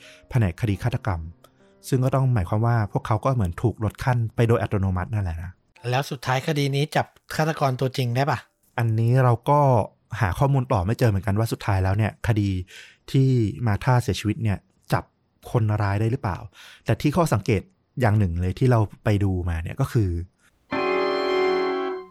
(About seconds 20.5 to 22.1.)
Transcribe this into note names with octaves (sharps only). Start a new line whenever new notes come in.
F#3 C#4 D4 E4 F#4 G#4 G5 C6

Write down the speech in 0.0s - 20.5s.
แผนกคดีฆาตกรรมซึ่งก็ต้องหมายความว่าพวกเขาก็เหมือนถูกลดขั้นไปโดยอัตโนมัตินั่นแหละนะแล้วสุดท้ายคดีนี้จับฆาตกรตัวจริงได้ปะอันนี้เราก็หาข้อมูลต่อไม่เจอเหมือนกันว่าสุดท้ายแล้วเนี่ยคดีที่มาท่าเสียชีวิตเนี่ยจับคนร้ายได้หรือเปล่าแต่ที่ข้อสังเกตอย่างหนึ่งเลยที่เราไปดูมาเนี่ยก็คือ